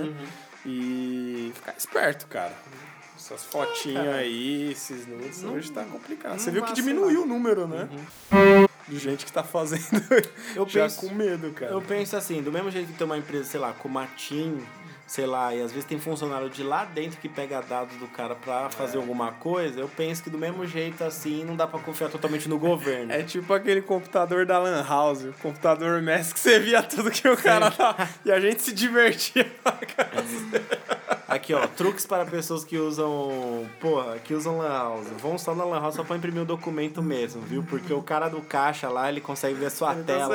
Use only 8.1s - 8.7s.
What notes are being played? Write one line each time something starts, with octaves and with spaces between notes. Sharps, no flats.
G3